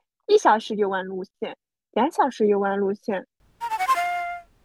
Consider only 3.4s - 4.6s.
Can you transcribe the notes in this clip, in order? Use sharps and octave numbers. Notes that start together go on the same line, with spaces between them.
A#5
A5
F#5
C6
F5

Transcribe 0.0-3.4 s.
一小时游玩路线、两小时游玩路线、